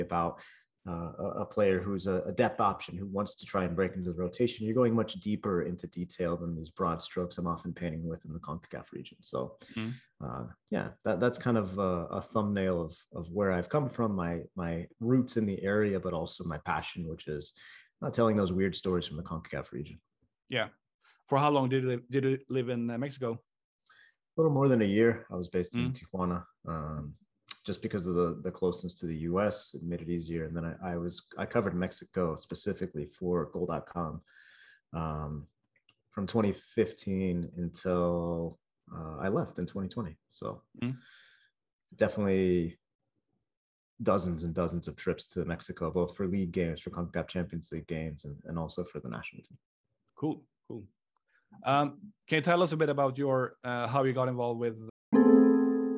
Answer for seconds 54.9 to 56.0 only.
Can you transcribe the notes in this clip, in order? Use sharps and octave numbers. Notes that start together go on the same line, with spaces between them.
A3 B3 C4 G#4 A4